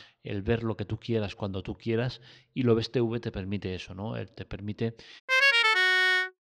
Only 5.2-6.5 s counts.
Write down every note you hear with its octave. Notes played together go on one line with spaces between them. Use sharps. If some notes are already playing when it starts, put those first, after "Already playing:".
C5
C#5
A#4
A4
F#4